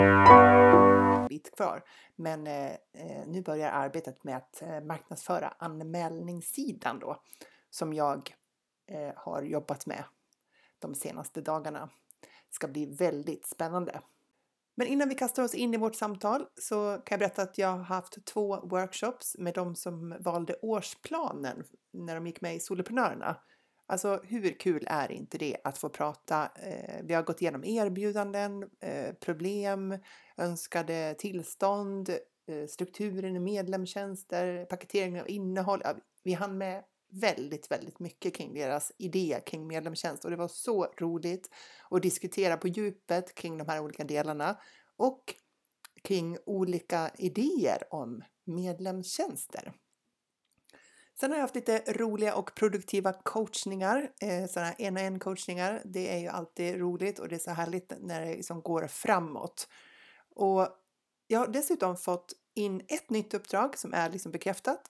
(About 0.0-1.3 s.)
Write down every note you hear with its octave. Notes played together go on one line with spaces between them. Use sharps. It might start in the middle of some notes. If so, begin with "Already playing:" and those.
Already playing: G2
B5
B3 C#6
G2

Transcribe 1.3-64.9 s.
bit kvar. Men nu börjar arbetet med att marknadsföra anmälningssidan då som jag har jobbat med de senaste dagarna. Det ska bli väldigt spännande. Men innan vi kastar oss in i vårt samtal så kan jag berätta att jag har haft två workshops med de som valde årsplanen när de gick med i Soloprenörerna. Alltså hur kul är inte det att få prata? Eh, vi har gått igenom erbjudanden, eh, problem, önskade tillstånd, eh, strukturen i medlemstjänster, paketering av innehåll. Vi hann med väldigt, väldigt mycket kring deras idé kring medlemstjänst och det var så roligt att diskutera på djupet kring de här olika delarna och kring olika idéer om medlemstjänster. Sen har jag haft lite roliga och produktiva coachningar, eh, sådana här en och en coachningar. Det är ju alltid roligt och det är så härligt när det liksom går framåt. Och jag har dessutom fått in ett nytt uppdrag som är liksom bekräftat